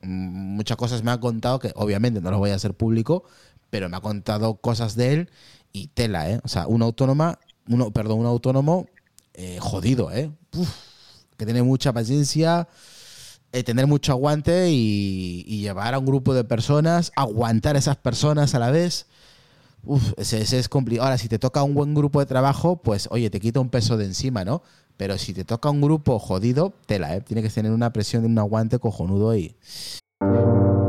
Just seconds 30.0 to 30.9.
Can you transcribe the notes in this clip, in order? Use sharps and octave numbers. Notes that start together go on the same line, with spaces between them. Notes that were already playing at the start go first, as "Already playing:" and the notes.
G2
A#2
G2
A#2
G2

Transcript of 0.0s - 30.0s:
mm, Muchas cosas me ha contado que obviamente no lo voy a hacer público, pero me ha contado cosas de él y tela, ¿eh? O sea, un autónoma, uno, perdón, un autónomo eh, jodido, ¿eh? Uf, que tiene mucha paciencia, eh, tener mucho aguante y, llevar a un grupo de personas, aguantar a esas personas a la vez. Uf, ese, es complicado. Ahora, si te toca un buen grupo de trabajo, pues oye, te quita un peso de encima, ¿no? Pero si te toca un grupo jodido, tela, ¿eh? Tiene que tener una presión de un aguante cojonudo y.